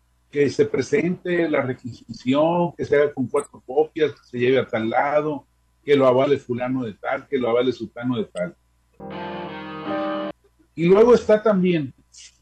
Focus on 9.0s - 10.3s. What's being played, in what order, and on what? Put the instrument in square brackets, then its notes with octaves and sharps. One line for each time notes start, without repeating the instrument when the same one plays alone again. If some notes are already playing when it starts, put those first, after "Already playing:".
Already playing: [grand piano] F2 D#3 G3
[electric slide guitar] D3 F3
D#3
[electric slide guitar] D#3 G3 [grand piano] G#3 D#4 G4 D5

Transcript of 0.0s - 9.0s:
que se presente la requisición, que se haga con cuatro copias, que se lleve a tal lado, que lo avale fulano de tal, que lo avale sultano de tal.